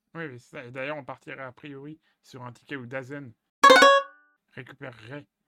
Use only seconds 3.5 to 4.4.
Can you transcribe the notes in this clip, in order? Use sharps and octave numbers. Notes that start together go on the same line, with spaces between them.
C#5
C5
F#5
C#5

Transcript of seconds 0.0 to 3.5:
Oui, ça. Et d'ailleurs, on partirait a priori sur un ticket où Dazen